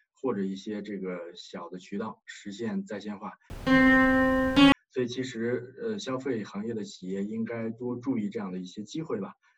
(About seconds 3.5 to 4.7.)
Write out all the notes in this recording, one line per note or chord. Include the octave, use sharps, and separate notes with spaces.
C4
C#4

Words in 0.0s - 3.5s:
或者一些这个小的渠道实现在线化。